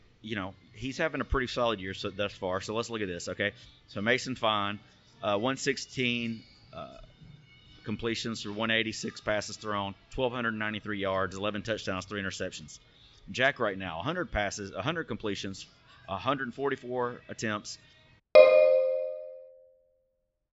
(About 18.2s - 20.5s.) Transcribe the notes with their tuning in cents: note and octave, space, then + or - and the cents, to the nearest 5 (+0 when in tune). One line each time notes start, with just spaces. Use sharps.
C5 +0 D#5 -35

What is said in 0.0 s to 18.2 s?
you know, he's having a pretty solid year so thus far. So let's look at this, okay? So Mason Fine, uh, 116 uh, completions for 186 passes thrown, 1,293 yards, 11 touchdowns, three interceptions. Jack right now, 100 passes, 100 completions, 144 attempts,